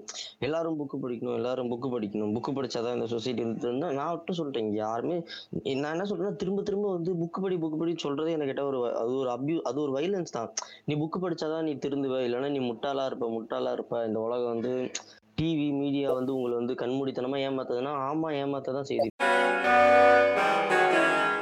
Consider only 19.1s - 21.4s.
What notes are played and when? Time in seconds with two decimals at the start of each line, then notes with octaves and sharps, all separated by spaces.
19.20 G3 B3 C#4 F#4 C#5 F5
19.64 F#2 B3 D5
20.35 E3 F3 G3 G#3
20.70 D#3 F#3 C#4 F#4
20.91 D#3 E3 G#3 C#4 E4